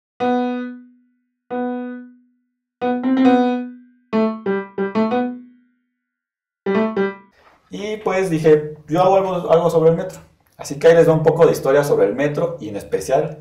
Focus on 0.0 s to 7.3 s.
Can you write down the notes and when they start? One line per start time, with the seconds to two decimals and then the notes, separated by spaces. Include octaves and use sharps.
0.20 B3
1.51 B3
2.81 B3
3.03 C4
3.17 C4
3.25 B3
4.13 A3
4.46 G3
4.78 G3
4.95 A3
5.11 B3
6.66 G3
6.75 A3
6.96 G3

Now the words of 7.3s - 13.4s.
Y pues dije, yo hago algo, algo sobre el metro. Así que ahí les doy un poco de historia sobre el metro y en especial